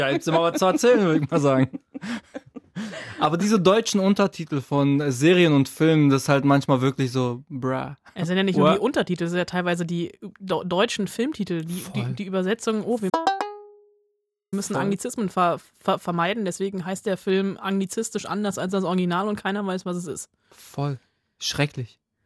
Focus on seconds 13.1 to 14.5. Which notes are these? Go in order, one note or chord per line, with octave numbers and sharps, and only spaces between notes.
E4
G4
G#4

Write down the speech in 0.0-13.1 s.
Da gibt's immer was zu erzählen, würde ich mal sagen. Aber diese deutschen Untertitel von Serien und Filmen, das ist halt manchmal wirklich so, bruh. Es sind ja nicht nur What? die Untertitel, es sind ja teilweise die deutschen Filmtitel, die, die, die Übersetzung, oh, wir